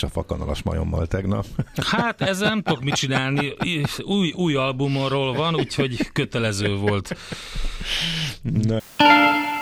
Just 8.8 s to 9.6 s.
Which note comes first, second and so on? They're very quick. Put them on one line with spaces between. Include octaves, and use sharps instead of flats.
D4 A#4 F5 A4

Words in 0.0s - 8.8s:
a fakanalas majommal tegnap. Hát ezzel nem tudok mit csinálni. Új, új albumról van, úgyhogy kötelező volt. Na